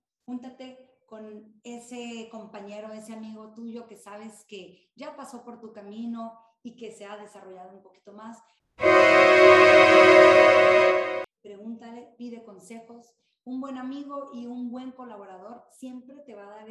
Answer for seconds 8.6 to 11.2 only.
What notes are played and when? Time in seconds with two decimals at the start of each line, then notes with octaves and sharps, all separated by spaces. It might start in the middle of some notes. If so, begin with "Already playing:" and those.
8.81 E4 F#4 C5 C#5 D#5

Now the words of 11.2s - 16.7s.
Pregúntale, pide consejos un buen amigo y un buen colaborador siempre te va a dar